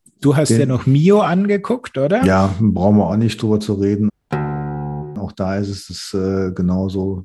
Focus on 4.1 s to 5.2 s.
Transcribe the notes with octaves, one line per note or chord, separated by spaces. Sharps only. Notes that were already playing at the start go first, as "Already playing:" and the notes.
D2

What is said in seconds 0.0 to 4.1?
Du hast Den, ja noch Mio angeguckt, oder? Ja, brauchen wir auch nicht drüber zu reden.